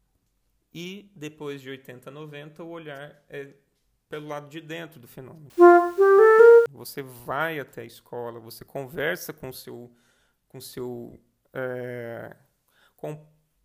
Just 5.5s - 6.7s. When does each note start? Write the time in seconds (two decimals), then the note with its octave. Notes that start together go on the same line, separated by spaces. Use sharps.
5.58 F4
5.98 G4
6.19 A4
6.39 A#4